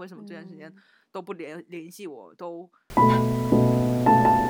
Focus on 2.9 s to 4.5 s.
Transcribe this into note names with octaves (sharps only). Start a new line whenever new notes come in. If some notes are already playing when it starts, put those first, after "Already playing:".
B2 A3 B5
B2 A3
B2 A3 A5
A5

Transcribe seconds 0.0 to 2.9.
为什么这段时间嗯都不联联系我，都